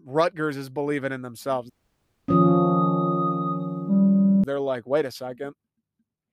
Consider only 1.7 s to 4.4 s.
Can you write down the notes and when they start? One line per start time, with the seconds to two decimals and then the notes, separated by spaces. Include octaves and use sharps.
2.28 D#3 F3 C#4 D#6
3.88 G3